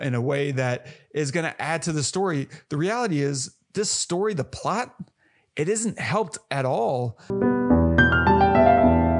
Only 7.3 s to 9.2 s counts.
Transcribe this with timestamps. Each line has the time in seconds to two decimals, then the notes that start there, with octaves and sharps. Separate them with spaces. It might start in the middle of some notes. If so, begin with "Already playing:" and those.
Already playing: B2 G3
7.42 B3
7.70 E2
7.98 B2 G6
8.12 F6
8.26 G3 A5
8.41 G5
8.55 B3 E5
8.66 F5
8.78 E5
8.83 E2